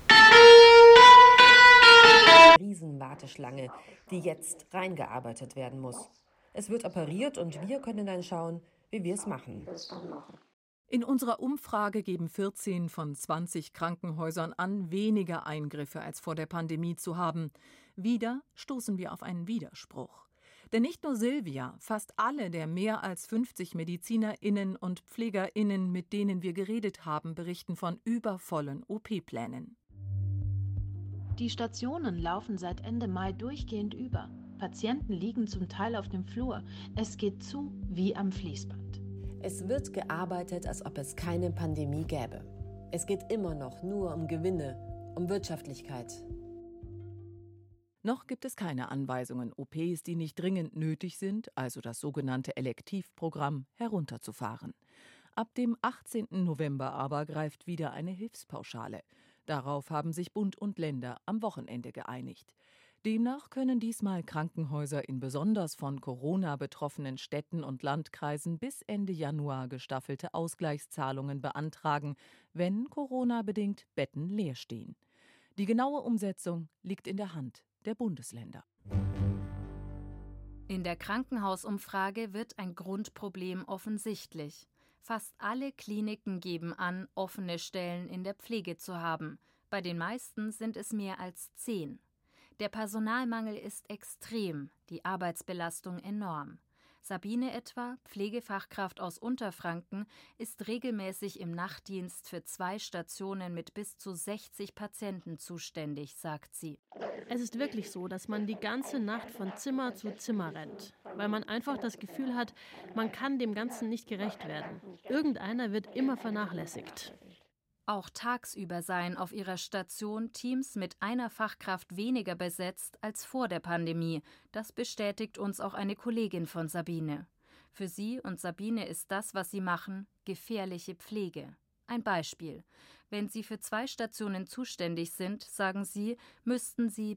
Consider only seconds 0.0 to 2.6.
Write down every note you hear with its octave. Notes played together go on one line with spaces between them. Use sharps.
A4
A#4
B4
B4
A#4
A4
E4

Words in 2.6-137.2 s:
Riesenwarteschlange, die jetzt reingearbeitet werden muss. Es wird operiert und wir können dann schauen, wie wir es machen. In unserer Umfrage geben 14 von 20 Krankenhäusern an, weniger Eingriffe als vor der Pandemie zu haben. Wieder stoßen wir auf einen Widerspruch. Denn nicht nur Silvia, fast alle der mehr als 50 Medizinerinnen und Pflegerinnen, mit denen wir geredet haben, berichten von übervollen OP-Plänen. Die Stationen laufen seit Ende Mai durchgehend über. Patienten liegen zum Teil auf dem Flur. Es geht zu wie am Fließband. Es wird gearbeitet, als ob es keine Pandemie gäbe. Es geht immer noch nur um Gewinne, um Wirtschaftlichkeit. Noch gibt es keine Anweisungen, OPs, die nicht dringend nötig sind, also das sogenannte Elektivprogramm, herunterzufahren. Ab dem 18. November aber greift wieder eine Hilfspauschale. Darauf haben sich Bund und Länder am Wochenende geeinigt. Demnach können diesmal Krankenhäuser in besonders von Corona betroffenen Städten und Landkreisen bis Ende Januar gestaffelte Ausgleichszahlungen beantragen, wenn Corona bedingt Betten leer stehen. Die genaue Umsetzung liegt in der Hand der Bundesländer. In der Krankenhausumfrage wird ein Grundproblem offensichtlich. Fast alle Kliniken geben an, offene Stellen in der Pflege zu haben. Bei den meisten sind es mehr als zehn. Der Personalmangel ist extrem, die Arbeitsbelastung enorm. Sabine etwa, Pflegefachkraft aus Unterfranken, ist regelmäßig im Nachtdienst für zwei Stationen mit bis zu 60 Patienten zuständig, sagt sie. Es ist wirklich so, dass man die ganze Nacht von Zimmer zu Zimmer rennt, weil man einfach das Gefühl hat, man kann dem Ganzen nicht gerecht werden. Irgendeiner wird immer vernachlässigt. Auch tagsüber seien auf ihrer Station Teams mit einer Fachkraft weniger besetzt als vor der Pandemie. Das bestätigt uns auch eine Kollegin von Sabine. Für sie und Sabine ist das, was sie machen, gefährliche Pflege. Ein Beispiel. Wenn Sie für zwei Stationen zuständig sind, sagen Sie, müssten Sie